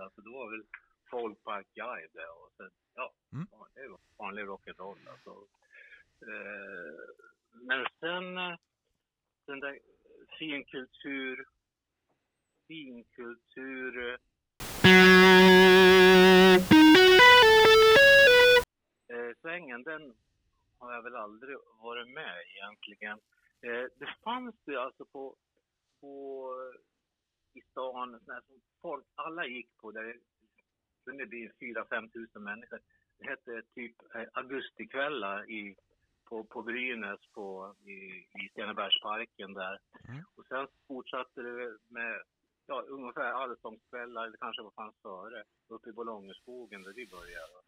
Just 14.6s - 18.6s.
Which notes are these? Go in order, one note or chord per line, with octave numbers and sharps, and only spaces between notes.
F#3
D#4
F#4
B4
A4
A4
C#5
B4